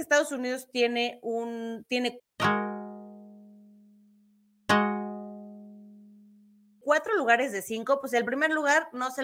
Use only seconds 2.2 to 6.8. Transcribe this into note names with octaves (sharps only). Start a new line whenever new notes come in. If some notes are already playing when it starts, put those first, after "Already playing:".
G#3 F#4 A#4 D#5
G#3 F#4 D#5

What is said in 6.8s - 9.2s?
cuatro lugares de cinco, pues el primer lugar no se